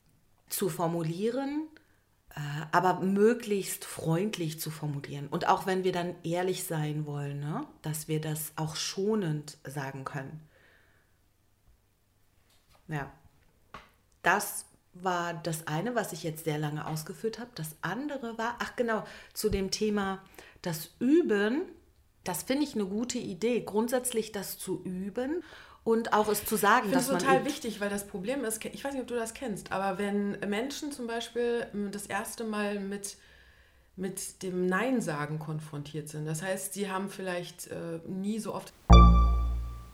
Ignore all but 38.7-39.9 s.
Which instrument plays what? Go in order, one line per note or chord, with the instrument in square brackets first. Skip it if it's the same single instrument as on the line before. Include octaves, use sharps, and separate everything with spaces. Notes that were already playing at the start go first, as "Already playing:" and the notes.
[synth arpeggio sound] A#1 D6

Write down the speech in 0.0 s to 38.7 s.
zu formulieren, Äh, aber möglichst freundlich zu formulieren. Und auch wenn wir dann ehrlich sein wollen, ne? dass wir das auch schonend sagen können. Ja, das war das eine, was ich jetzt sehr lange ausgeführt habe. Das andere war, ach genau, zu dem Thema das Üben. Das finde ich eine gute Idee, grundsätzlich das zu üben und auch es zu sagen, dass man. Das ist total wichtig, weil das Problem ist, ich weiß nicht, ob du das kennst, aber wenn Menschen zum Beispiel ähm, das erste Mal mit, mit dem Nein sagen konfrontiert sind, das heißt, sie haben vielleicht äh, nie so oft